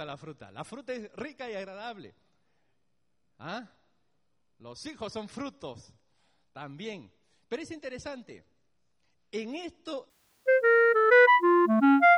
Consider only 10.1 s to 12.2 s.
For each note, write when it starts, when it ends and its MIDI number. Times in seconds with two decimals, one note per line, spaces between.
10.48 10.57 72
10.63 10.91 70
10.94 11.09 69
11.11 11.27 71
11.27 11.36 83
11.42 11.66 65
11.67 11.80 57
11.81 11.97 61
12.02 12.15 77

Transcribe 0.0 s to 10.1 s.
la fruta. La fruta es rica y agradable. ¿Ah? Los hijos son frutos también. Pero es interesante. En esto